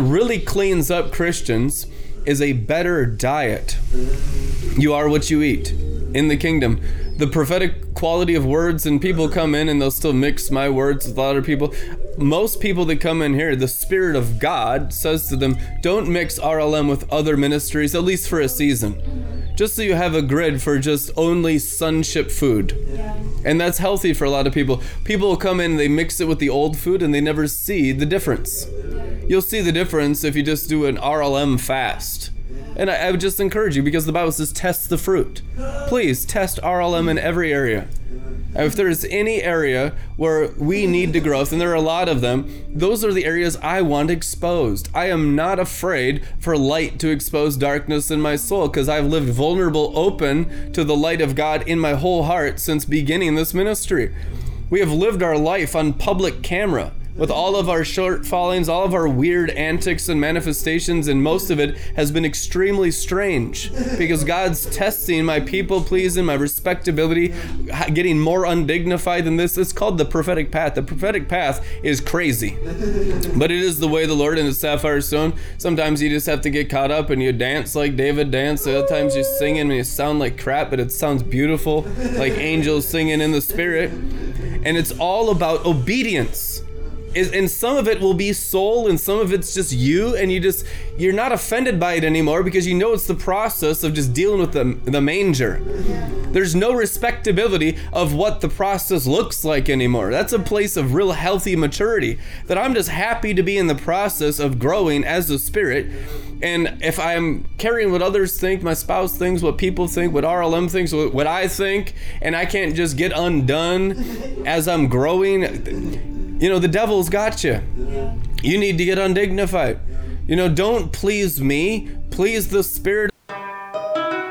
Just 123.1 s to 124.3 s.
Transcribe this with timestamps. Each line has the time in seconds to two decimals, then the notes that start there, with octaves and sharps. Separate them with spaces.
123.29 G3
123.74 D#5
123.95 E4
124.11 F#4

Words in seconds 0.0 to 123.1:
really cleans up Christians is a better diet. You are what you eat in the kingdom. The prophetic quality of words, and people come in and they'll still mix my words with other people. Most people that come in here, the Spirit of God says to them, don't mix RLM with other ministries, at least for a season. Just so you have a grid for just only sonship food. And that's healthy for a lot of people. People will come in, they mix it with the old food, and they never see the difference. You'll see the difference if you just do an RLM fast and I, I would just encourage you because the Bible says test the fruit. Please test RLM in every area. If there's any area where we need to grow, and there are a lot of them, those are the areas I want exposed. I am not afraid for light to expose darkness in my soul because I've lived vulnerable, open to the light of God in my whole heart since beginning this ministry. We have lived our life on public camera with all of our short fallings, all of our weird antics and manifestations, and most of it has been extremely strange because God's testing my people pleasing, my respectability, getting more undignified than this. It's called the prophetic path. The prophetic path is crazy, but it is the way the Lord and the sapphire stone. Sometimes you just have to get caught up and you dance like David danced. Other times you sing and you sound like crap, but it sounds beautiful, like angels singing in the spirit. And it's all about obedience and some of it will be soul and some of it's just you and you just you're not offended by it anymore because you know it's the process of just dealing with the, the manger. There's no respectability of what the process looks like anymore. That's a place of real healthy maturity that i'm just happy to be in the process of growing as a spirit. And if i'm carrying what others think my spouse thinks what people think what rlm thinks what i think and i can't just get undone as i'm growing you know, the devil's got you. Yeah. You need to get undignified. You know, don't please me, please the Spirit